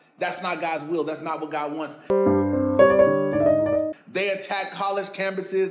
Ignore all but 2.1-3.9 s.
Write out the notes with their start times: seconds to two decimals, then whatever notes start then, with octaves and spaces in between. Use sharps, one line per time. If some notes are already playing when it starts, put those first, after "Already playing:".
Already playing: G3 C5
2.26 G2
2.53 C4
2.79 G3 C#5
2.90 D5
2.99 C#5
3.06 D3
3.33 G#2 D5
3.40 E5
3.46 D#5
3.59 D#4
3.66 D5
3.73 D#5